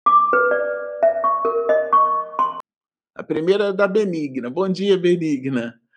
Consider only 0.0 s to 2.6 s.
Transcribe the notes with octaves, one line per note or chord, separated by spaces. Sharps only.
D6
B4
D5
E5
C#6
A#4
D#5
C#6
C6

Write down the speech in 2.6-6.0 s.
A primeira é da Benigna. Bom dia, Benigna.